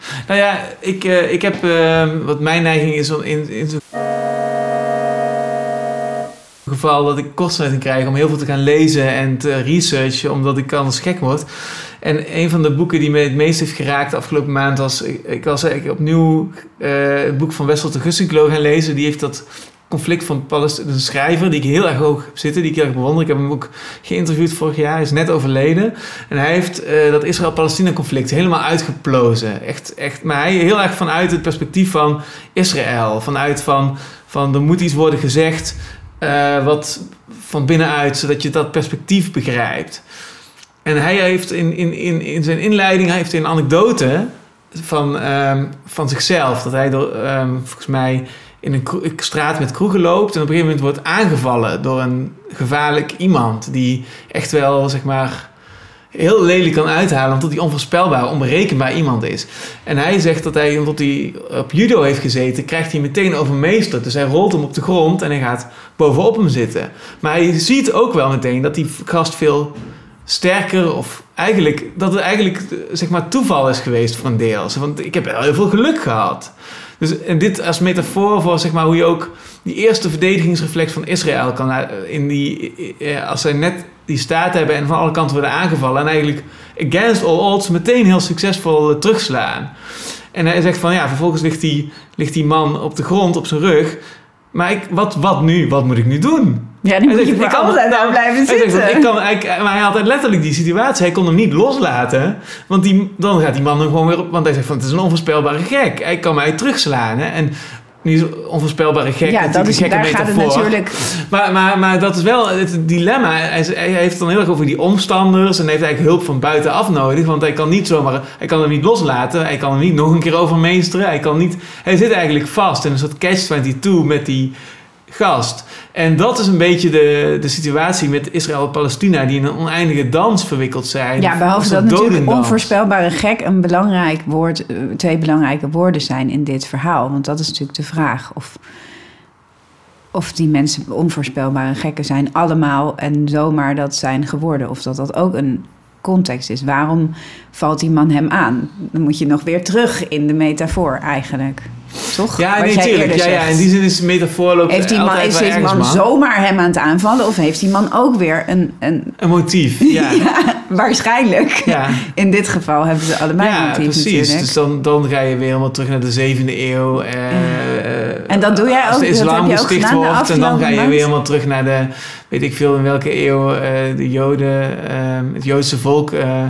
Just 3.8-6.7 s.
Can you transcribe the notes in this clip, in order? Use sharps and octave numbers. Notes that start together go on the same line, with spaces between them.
C#3 A#3 B3 D#5